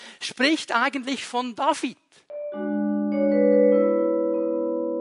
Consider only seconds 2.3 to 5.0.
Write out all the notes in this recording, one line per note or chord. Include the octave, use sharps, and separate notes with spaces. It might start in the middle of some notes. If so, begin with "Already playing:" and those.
Already playing: D5
G#3 D4 F#4
G#3 D4 F#4 C#5
B4
B4
C#5
B3 E4 B4
B3 E4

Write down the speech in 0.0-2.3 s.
Spricht eigentlich von David,